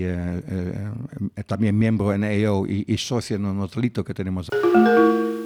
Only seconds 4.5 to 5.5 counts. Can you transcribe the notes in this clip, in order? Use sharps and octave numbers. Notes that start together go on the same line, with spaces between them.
G#4
F4
A3
A#4
E4